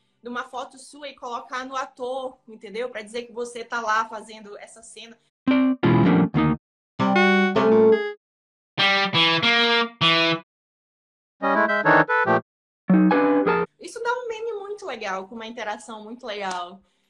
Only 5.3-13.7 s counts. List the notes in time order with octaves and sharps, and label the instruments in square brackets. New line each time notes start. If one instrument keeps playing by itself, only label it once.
[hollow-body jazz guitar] C4 D5
B2 E3 G#3 C#4 E4 F4
F3 G3 A3 A#3 C#4 D4
D2 D#3 A#3 D#4
[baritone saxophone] C3 [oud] G3
[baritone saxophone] F#4
[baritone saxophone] C3 [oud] A3 C#4
[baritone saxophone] A#2
G#4
[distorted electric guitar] G3
E3
A#3
E3
[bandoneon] G3 C#4 D#5
G#3 A3 E4
G#3 E5 G6
D#3 E3 D4 D#4 A4 C#5
A4 B4
A#2 F3 A3 G4
[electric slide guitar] F#3 D#4
C#4 D4 G4 B4 G#5
F2 G#4 A#4 A5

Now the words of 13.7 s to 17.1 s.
Isso dá um meme muito legal, com uma interação muito legal,